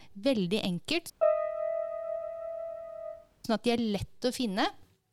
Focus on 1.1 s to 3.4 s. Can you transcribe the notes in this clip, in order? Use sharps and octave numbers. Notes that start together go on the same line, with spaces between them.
D#5 E5